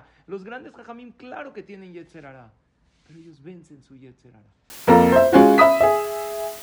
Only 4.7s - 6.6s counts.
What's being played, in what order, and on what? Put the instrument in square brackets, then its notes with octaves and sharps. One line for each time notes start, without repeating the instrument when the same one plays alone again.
[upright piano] F2 A#3 A4 A#5
C5 E5
G#3 C#4 F4 F#4
E5 B5 D#6 B6
G#4 E5